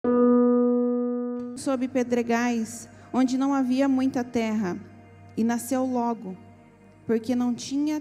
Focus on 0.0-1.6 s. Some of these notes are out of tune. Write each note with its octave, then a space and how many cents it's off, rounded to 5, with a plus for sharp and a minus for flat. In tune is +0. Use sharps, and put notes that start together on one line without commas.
B3 -20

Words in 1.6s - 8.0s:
sobre pedregais, onde não havia muita terra, e nasceu logo, porque não tinha